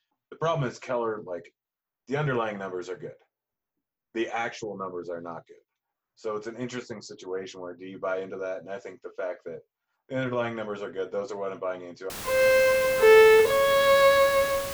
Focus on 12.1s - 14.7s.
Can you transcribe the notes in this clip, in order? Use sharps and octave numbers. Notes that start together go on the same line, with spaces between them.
C5
A4
C#5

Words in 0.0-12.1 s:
The problem is Keller, like, the underlying numbers are good. The actual numbers are not good. So it's an interesting situation where do you buy into that? And I think the fact that the underlying numbers are good, those are what I'm buying into.